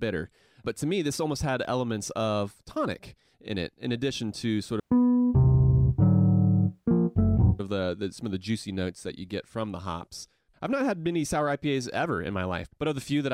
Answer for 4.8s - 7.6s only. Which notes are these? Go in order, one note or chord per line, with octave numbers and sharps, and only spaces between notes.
B3
D#1 A1 C3
G#2 D3 F#3
F3 A#3
F#1 A3
D#1 A#1 F#2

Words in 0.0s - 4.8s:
bitter. But to me, this almost had elements of tonic in it, in addition to sort